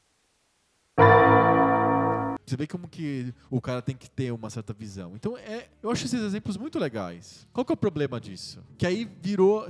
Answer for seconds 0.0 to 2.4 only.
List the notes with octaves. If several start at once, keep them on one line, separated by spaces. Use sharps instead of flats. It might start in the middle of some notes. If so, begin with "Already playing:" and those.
A1 A#4 B5 A6